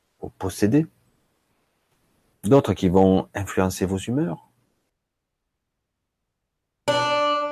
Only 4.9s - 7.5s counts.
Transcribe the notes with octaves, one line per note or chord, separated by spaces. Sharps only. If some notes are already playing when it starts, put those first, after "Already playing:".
D4